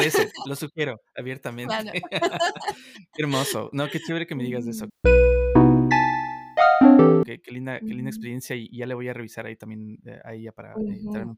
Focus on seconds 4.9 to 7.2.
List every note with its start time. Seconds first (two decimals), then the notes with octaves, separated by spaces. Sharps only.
5.04 B1 B4 D#7
5.55 C3 B3 D#4 E4 F#4
5.91 G#5 A5 A6 B6
6.57 D#5 F5 F#5 D#6 F6
6.81 C4 D4 C#5
6.99 E3 G4 A4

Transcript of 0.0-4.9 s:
lo sugiero abiertamente. qué hermoso. No, qué chévere que me digas de eso.